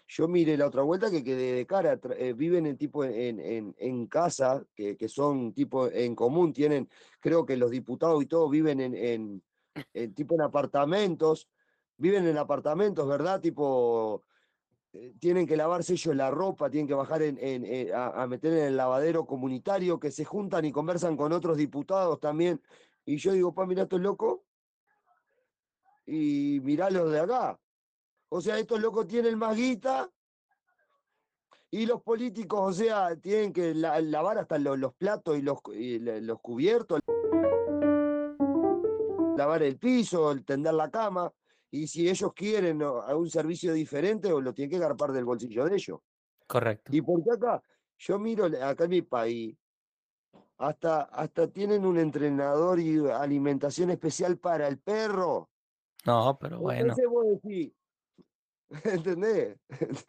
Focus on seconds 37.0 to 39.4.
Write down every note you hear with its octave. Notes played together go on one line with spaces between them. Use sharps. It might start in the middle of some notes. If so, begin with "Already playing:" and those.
A#4
A4
E4
C#5
A#4
D4
D4
C#4
E4
G4
F4
A4
A4
G4
E4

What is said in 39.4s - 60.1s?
lavar el piso, tender la cama. Y si ellos quieren un servicio diferente, lo tienen que garpar del bolsillo de ellos. Correcto. Y porque acá, yo miro acá en mi país, hasta, hasta tienen un entrenador y alimentación especial para el perro. No, pero bueno. Entonces vos decís, ¿Entendés?